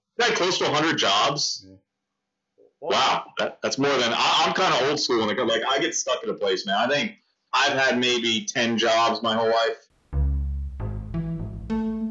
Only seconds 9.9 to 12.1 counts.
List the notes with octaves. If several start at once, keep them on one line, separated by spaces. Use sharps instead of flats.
C#2
G#1
E3
G#1
A3